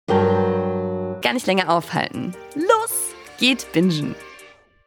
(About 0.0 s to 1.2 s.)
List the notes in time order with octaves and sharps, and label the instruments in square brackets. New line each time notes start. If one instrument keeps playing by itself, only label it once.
[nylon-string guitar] G2 F#3 A#4 G5 A5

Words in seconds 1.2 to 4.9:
gar nicht länger aufhalten. Los, geht bingen.